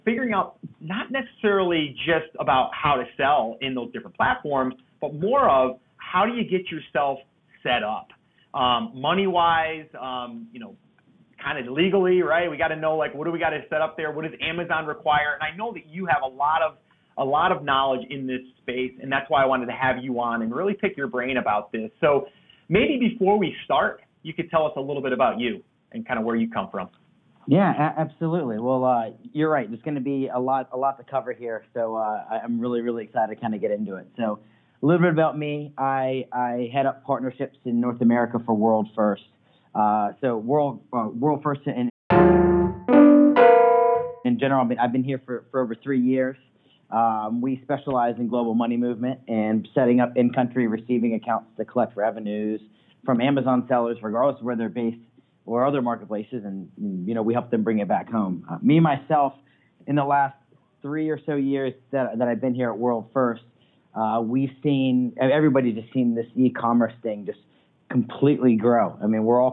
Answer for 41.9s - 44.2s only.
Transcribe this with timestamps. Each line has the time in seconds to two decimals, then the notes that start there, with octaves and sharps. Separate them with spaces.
42.10 D#2 G#2 F#3 F4 A5
42.88 B3 D4
43.36 A#4 B4 F5 B5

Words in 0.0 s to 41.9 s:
figuring out not necessarily just about how to sell in those different platforms, but more of how do you get yourself set up, um, money wise, um, you know, kind of legally, right? We got to know like what do we got to set up there? What does Amazon require? And I know that you have a lot of a lot of knowledge in this space, and that's why I wanted to have you on and really pick your brain about this. So maybe before we start, you could tell us a little bit about you and kind of where you come from. Yeah, absolutely. Well, uh, you're right. There's going to be a lot, a lot to cover here. So uh, I'm really, really excited to kind of get into it. So a little bit about me. I, I head up partnerships in North America for World First. Uh, so World, uh, World First in,